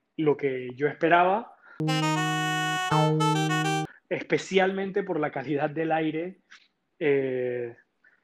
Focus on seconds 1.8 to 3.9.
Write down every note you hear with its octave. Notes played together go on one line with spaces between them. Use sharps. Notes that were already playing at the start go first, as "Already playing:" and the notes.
Already playing: D#3
C4
D#4
F#4
D#3 A4
A4
G4
F#4
G4